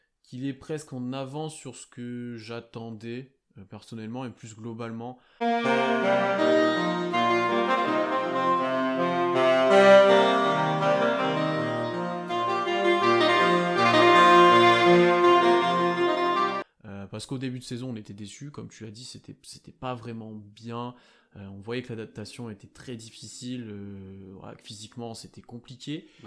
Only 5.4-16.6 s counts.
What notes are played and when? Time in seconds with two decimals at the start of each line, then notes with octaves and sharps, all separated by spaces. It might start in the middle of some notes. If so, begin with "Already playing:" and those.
Already playing: A#3
5.63 C3
6.01 G3
6.37 A#2 D#4
6.75 F3
7.11 A#2 F4
7.30 F4
7.48 G3 A#3
7.67 C4
7.77 F4
7.85 C3 D#4
8.11 C4
8.22 F3
8.34 C4
8.59 C3
8.96 F3
9.33 C3
9.70 G3
10.07 C3 A#3
10.44 D#3 G3
10.81 C3 G3
10.99 A#3
11.17 D#3 G3 C4
11.36 D#4
11.54 A#2
11.91 F3
12.28 A#2 F4
12.47 G4
12.65 G3 F4
12.84 F4
13.02 A#2 G4
13.21 D#4
13.27 F4
13.38 F3
13.75 A#2 G4
13.84 F4
13.92 D#4
14.01 F4
14.13 F3
14.50 A#2
14.86 F3
15.23 C3 F4
15.42 A#3
15.60 F3 F4
15.78 F4
15.97 C3 F4
16.07 D#4
16.16 F4
16.34 G3 G4